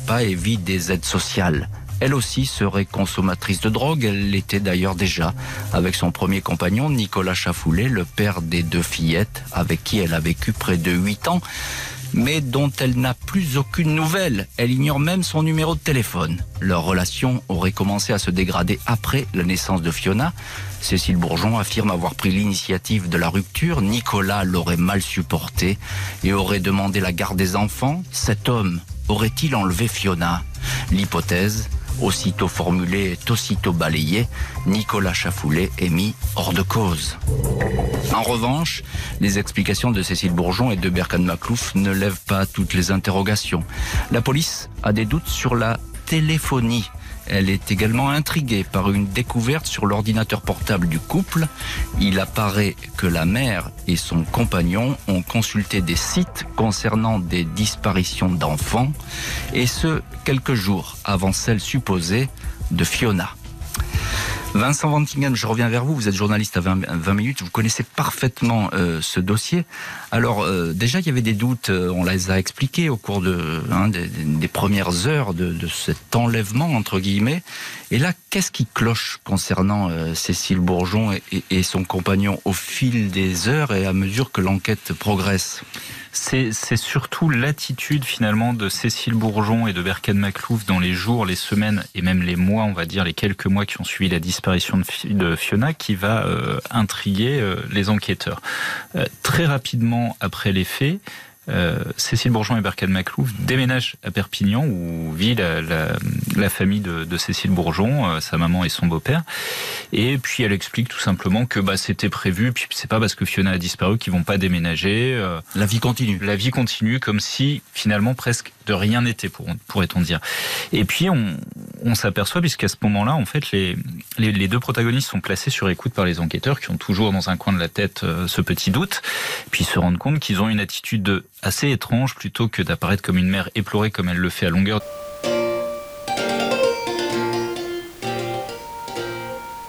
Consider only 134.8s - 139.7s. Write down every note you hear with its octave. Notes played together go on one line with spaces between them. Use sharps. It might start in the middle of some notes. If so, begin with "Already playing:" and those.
Already playing: D5
A#2 F3 A#3 D5
G5
D3 G3 A#3 F5
G5
F5
C5
A#4
F4
D4
A#2 F3 A#3 F4
F4
F4
A#2 G3 C4 G4
F4
G4
A#4
G4
A#2 F3 C4 A#4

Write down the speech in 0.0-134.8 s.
pas et vit des aides sociales. Elle aussi serait consommatrice de drogue, elle l'était d'ailleurs déjà avec son premier compagnon Nicolas Chafoulet, le père des deux fillettes avec qui elle a vécu près de huit ans mais dont elle n'a plus aucune nouvelle. Elle ignore même son numéro de téléphone. Leur relation aurait commencé à se dégrader après la naissance de Fiona. Cécile Bourgeon affirme avoir pris l'initiative de la rupture. Nicolas l'aurait mal supporté et aurait demandé la garde des enfants. Cet homme aurait-il enlevé Fiona? L'hypothèse aussitôt formulé est aussitôt balayé, Nicolas Chafoulet est mis hors de cause. En revanche, les explications de Cécile Bourgeon et de Berkan Maclouf ne lèvent pas toutes les interrogations. La police a des doutes sur la téléphonie elle est également intriguée par une découverte sur l'ordinateur portable du couple. Il apparaît que la mère et son compagnon ont consulté des sites concernant des disparitions d'enfants, et ce, quelques jours avant celle supposée de Fiona. Vincent Vantingen, je reviens vers vous. Vous êtes journaliste à 20, minutes. Vous connaissez parfaitement euh, ce dossier. Alors, euh, déjà, il y avait des doutes. Euh, on les a expliqués au cours hein, des, premières heures de, cet enlèvement, entre guillemets. Et là, qu'est-ce qui cloche concernant Cécile Bourgeon et son compagnon au fil des heures et à mesure que l'enquête progresse? C'est surtout l'attitude finalement de Cécile Bourgeon et de Berkan Maclouf dans les jours, les semaines et même les mois, on va dire les quelques mois qui ont suivi la disparition de Fiona, qui va euh, intriguer euh, les enquêteurs. Euh, très rapidement après les faits, euh, Cécile Bourgeon et Berkane Maclouf déménagent à Perpignan où vit la, la, la famille de, de, Cécile Bourgeon, euh, sa maman et son beau-père. Et puis elle explique tout simplement que bah, c'était prévu, puis c'est pas parce que Fiona a disparu qu'ils vont pas déménager. Euh, la vie continue. La vie continue comme si finalement presque de rien n'était, pourrait-on dire. Et puis on, on s'aperçoit, puisqu'à ce moment-là, en fait, les, les, les, deux protagonistes sont placés sur écoute par les enquêteurs qui ont toujours dans un coin de la tête euh, ce petit doute, puis se rendent compte qu'ils ont une attitude de assez étrange plutôt que d'apparaître comme une mère éplorée comme elle le fait à longueur